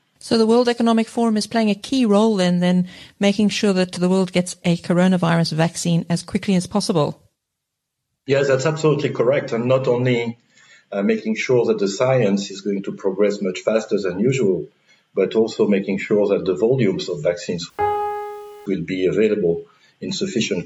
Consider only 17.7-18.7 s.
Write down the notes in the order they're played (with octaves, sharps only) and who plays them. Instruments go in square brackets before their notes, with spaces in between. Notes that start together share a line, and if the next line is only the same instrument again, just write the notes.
[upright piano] G#4